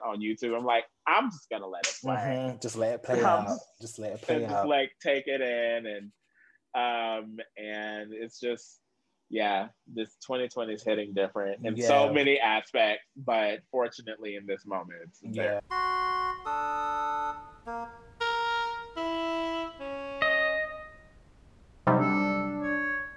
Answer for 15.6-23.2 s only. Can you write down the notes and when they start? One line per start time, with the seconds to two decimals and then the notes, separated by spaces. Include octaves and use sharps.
15.71 F#4 C6
16.46 D4 A4 D#6
17.66 A#3
18.21 A#4
18.97 E4
19.80 C#4
20.22 D#5
21.87 C3 F#3 G3 D#4
21.99 D4 A4
22.62 C#5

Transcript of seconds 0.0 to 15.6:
on YouTube, I'm like, I'm just gonna let it play. Mm-hmm. Just let it play out. Just let it play and out. Just like take it in and um and it's just yeah, this 2020 is hitting different in yeah. so many aspects, but fortunately in this moment it's yeah.